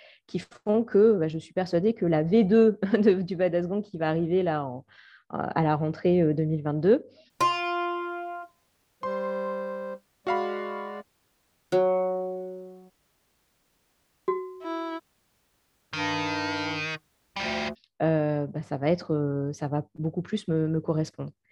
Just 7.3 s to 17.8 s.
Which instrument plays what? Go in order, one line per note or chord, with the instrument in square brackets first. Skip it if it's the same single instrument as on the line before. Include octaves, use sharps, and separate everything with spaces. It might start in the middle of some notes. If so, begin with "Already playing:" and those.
[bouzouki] F4
[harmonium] G3 C5 [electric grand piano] C6
[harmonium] G#3 D5 [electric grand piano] F#4 F5 B5
[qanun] F#3
[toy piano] F#4
[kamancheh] E4
[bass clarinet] G2 [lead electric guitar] D#3
[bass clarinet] D2 [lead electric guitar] F3 G3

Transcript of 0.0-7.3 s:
qui font que bah, je suis persuadée que la V2 du Badasgon qui va arriver là à la rentrée 2022,